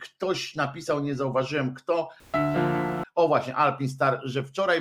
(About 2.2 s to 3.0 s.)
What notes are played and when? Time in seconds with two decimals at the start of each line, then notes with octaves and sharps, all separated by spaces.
2.34 D2 E5
2.54 D3 F3 A#3
2.74 D2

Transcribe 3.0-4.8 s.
o właśnie Alpin Star, że wczoraj